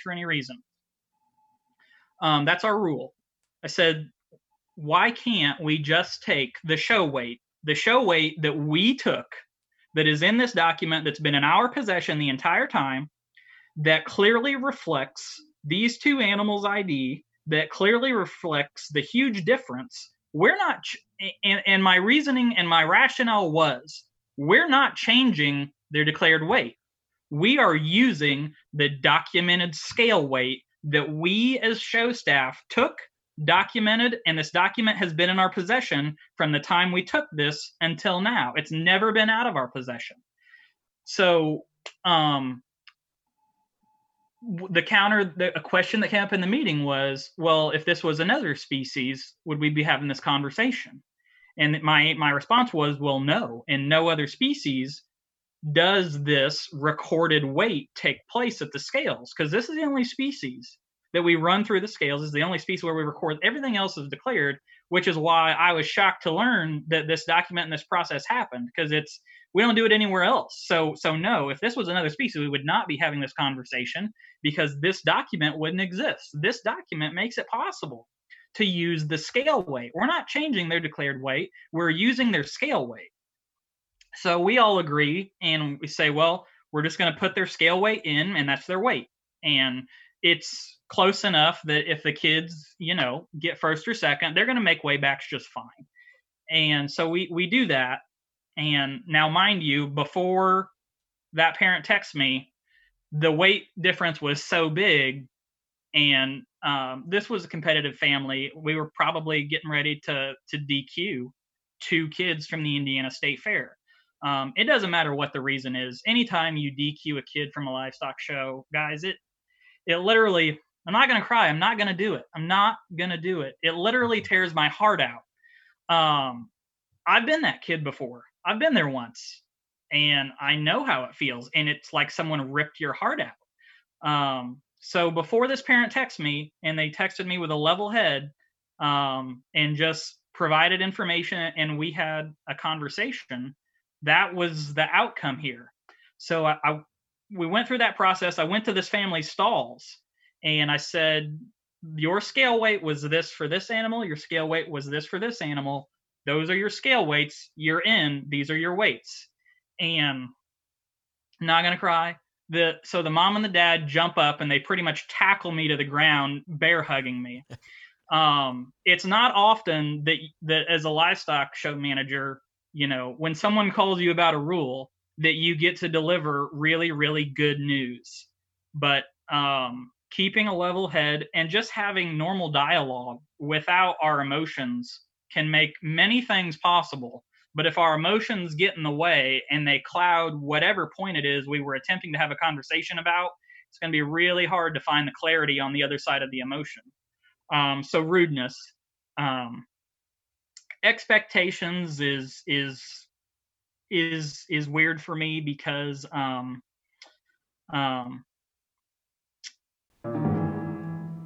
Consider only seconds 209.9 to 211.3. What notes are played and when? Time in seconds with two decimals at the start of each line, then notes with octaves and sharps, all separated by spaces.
210.04 A#2
210.15 D#3
210.25 G#2
210.35 E3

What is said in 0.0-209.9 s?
for any reason. Um, that's our rule. I said why can't we just take the show weight, the show weight that we took, that is in this document that's been in our possession the entire time, that clearly reflects these two animals' ID, that clearly reflects the huge difference. We're not, ch- and, and my reasoning and my rationale was we're not changing their declared weight. We are using the documented scale weight that we as show staff took documented, and this document has been in our possession from the time we took this until now. It's never been out of our possession. So, um, the counter, the a question that came up in the meeting was, well, if this was another species, would we be having this conversation? And my my response was, well, no. In no other species does this recorded weight take place at the scales because this is the only species that we run through the scales is the only species where we record everything else is declared which is why i was shocked to learn that this document and this process happened because it's we don't do it anywhere else. So so no if this was another species we would not be having this conversation because this document wouldn't exist. This document makes it possible to use the scale weight. We're not changing their declared weight. We're using their scale weight. So we all agree and we say well we're just going to put their scale weight in and that's their weight. And it's close enough that if the kids you know get first or second they're going to make weightbacks just fine. And so we we do that. And now mind you before that parent texts me the weight difference was so big. And um, this was a competitive family. We were probably getting ready to to dq two kids from the indiana state fair. Um, it doesn't matter what the reason is. Anytime you dq a kid from a livestock show guys it it literally i'm not going to cry i'm not going to do it i'm not going to do it it literally mm-hmm. tears my heart out um, i've been that kid before i've been there once and I know how it feels. And it's like someone ripped your heart out. Um, so before this parent texted me, and they texted me with a level head um, and just provided information, and we had a conversation. That was the outcome here. So I, I we went through that process. I went to this family's stalls, and I said, "Your scale weight was this for this animal. Your scale weight was this for this animal. Those are your scale weights. You're in. These are your weights." and not gonna cry. The so the mom and the dad jump up and they pretty much tackle me to the ground, bear hugging me. um, it's not often that that as a livestock show manager, you know, when someone calls you about a rule, that you get to deliver really really good news. But um, keeping a level head and just having normal dialogue without our emotions can make many things possible but if our emotions get in the way and they cloud whatever point it is we were attempting to have a conversation about, it's going to be really hard to find the clarity on the other side of the emotion. Um, so rudeness, um, expectations is is is is weird for me because um, um,